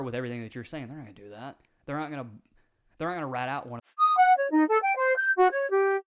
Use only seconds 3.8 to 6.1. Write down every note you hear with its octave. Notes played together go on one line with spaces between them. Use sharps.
D#6
F#5
C#5
D#4
A4
G5
C5
G6
F#4
C#5
G4